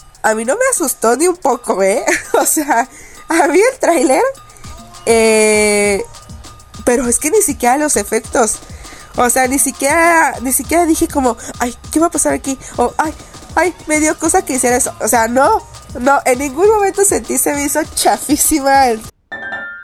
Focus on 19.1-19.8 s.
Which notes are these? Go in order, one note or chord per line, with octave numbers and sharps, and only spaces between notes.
A6
G6
F6 A6